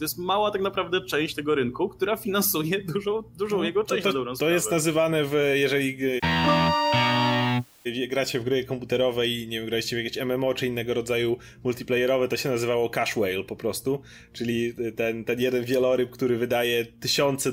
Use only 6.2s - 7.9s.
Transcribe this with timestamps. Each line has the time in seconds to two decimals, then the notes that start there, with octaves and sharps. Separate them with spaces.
6.24 E2 A#5
6.44 D4 D6
6.93 B2